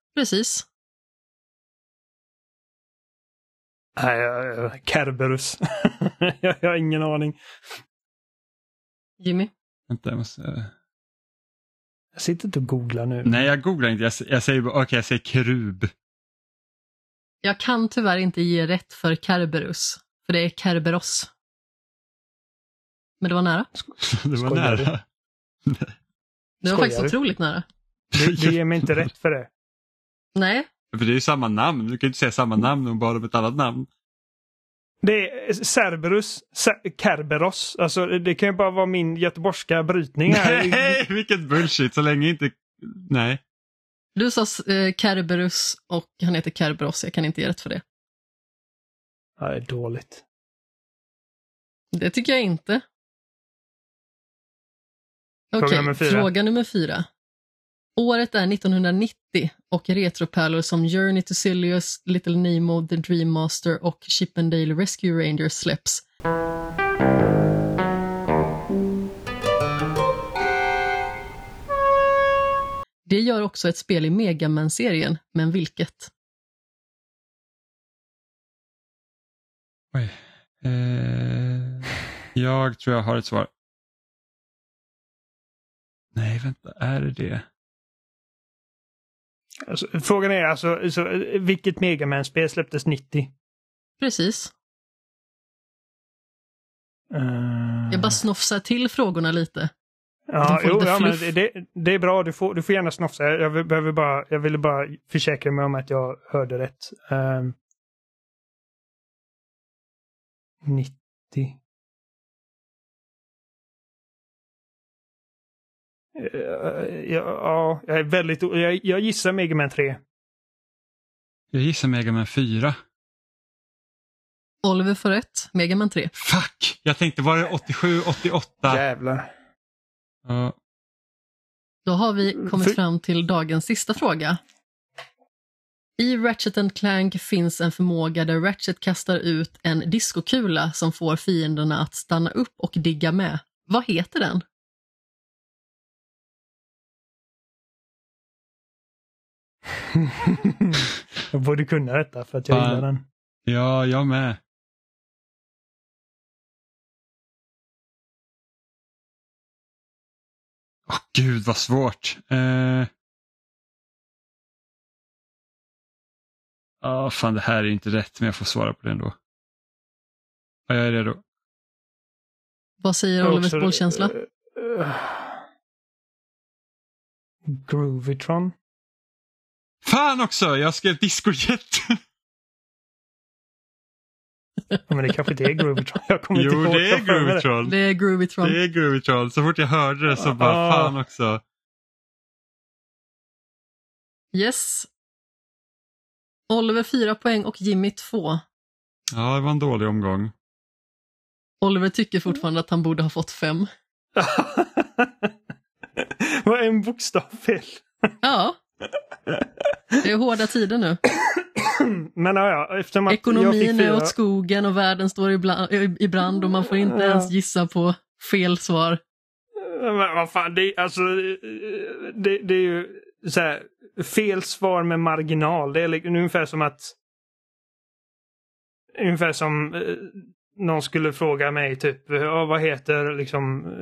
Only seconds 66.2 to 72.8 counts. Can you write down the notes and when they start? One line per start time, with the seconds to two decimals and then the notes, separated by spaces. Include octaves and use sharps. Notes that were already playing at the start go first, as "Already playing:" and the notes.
66.25 E3
66.79 G4
67.00 C2
67.19 G#1
67.78 F#3
68.28 D#2
68.69 G3
69.27 B3
69.42 B3 B4 D5
69.60 D3
69.79 D#3
69.96 A#4 C5
70.35 G4 G#4 C5 F#5 G5 A5 A#5
71.70 C#5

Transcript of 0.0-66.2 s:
Precis. nej, Kerberus. jag, jag har ingen aning. Jimmy? Vänta, jag måste... Jag sitter inte och googlar nu. Nej, jag googlar inte. Jag, jag säger bara, okej, jag säger kerub. Jag kan tyvärr inte ge rätt för Kerberus, för det är Kerberos. Men det var nära. Det var Skojar du? nära. Det var Skojar faktiskt du? otroligt nära. Du, du ger mig inte rätt för det. Nej, För det är ju samma namn. Du kan ju inte säga samma namn och bara med ett annat namn. Det är Cerberus, Cer- Kerberos. Alltså det kan ju bara vara min göteborgska brytning här. Nej, vilket bullshit. Så länge inte... Nej. du sa eh, Kerberus och han heter Kerberos, jag kan inte ge rätt för det. Det är dåligt. Det tycker jag inte. Fråga Okej, nummer fyra. fråga nummer fyra. Året är 1990 och retropärlor som Journey to Silius, Little Nemo, The Dream Master och Chippendale Rescue Rangers släpps.